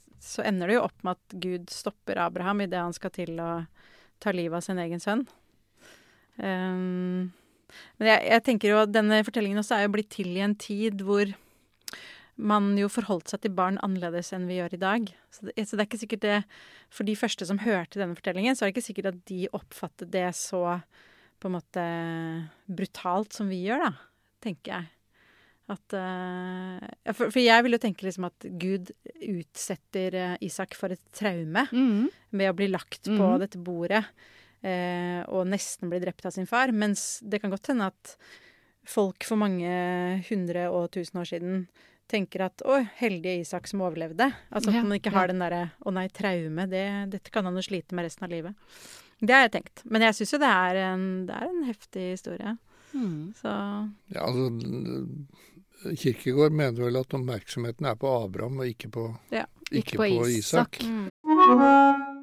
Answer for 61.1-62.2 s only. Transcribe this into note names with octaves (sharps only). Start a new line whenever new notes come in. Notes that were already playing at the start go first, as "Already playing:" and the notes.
D#4
F#4
B3
C#4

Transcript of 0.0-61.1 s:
så ender det jo opp med at Gud stopper Abraham idet han skal til å ta livet av sin egen sønn. Eh, men jeg, jeg, tenker jo at denne fortellingen også er jo blitt til i en tid hvor man jo forholdt seg til barn annerledes enn vi gjør i dag. Så det, så det, er ikke sikkert det For de første som hørte denne fortellingen, så er det ikke sikkert at de oppfattet det så på en måte brutalt som vi gjør, da. Tenker jeg. At uh, for, for, jeg vil jo tenke liksom at Gud utsetter uh, Isak for et traume mm. ved å bli lagt mm. på dette bordet og nesten blir drept av sin far. Mens det kan godt hende at folk for mange hundre og tusen år siden tenker at 'å, heldige Isak som overlevde'. Altså at ja, man ikke har ja. den derre 'å nei, traume', det, dette kan han jo slite med resten av livet. Det har jeg tenkt. Men jeg syns jo det er, en, det er en heftig historie. Mm. Så Ja, altså Kirkegård mener vel at oppmerksomheten er på Abraham og ikke på, ja, ikke ikke på, på Isak. Isak. Mm.